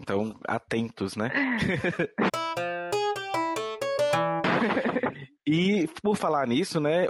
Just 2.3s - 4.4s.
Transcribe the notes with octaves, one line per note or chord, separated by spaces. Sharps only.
E4
F3
G#4
G4
E4
A3
C#5
D4
E3